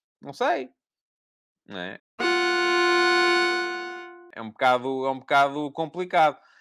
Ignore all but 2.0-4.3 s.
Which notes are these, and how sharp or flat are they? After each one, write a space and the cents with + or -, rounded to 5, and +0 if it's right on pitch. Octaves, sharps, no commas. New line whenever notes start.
F4 +0 F#5 -5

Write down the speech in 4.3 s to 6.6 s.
é, um bocado, é um bocado complicado.